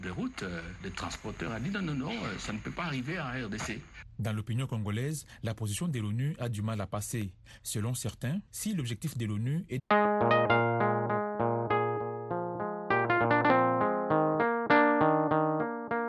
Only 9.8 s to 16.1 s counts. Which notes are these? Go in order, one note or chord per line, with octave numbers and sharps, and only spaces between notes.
G#3 D#5
A#2
D#5
A#2 F5
G#3
G#3
A#2
A#2 G#4
A#2
F3
G#3
A#2 G4
F4
A#2
D4
D4
F3 C4
G#3
D#3
A#3
A#3 D4
D#3
D#3
A#3
A#3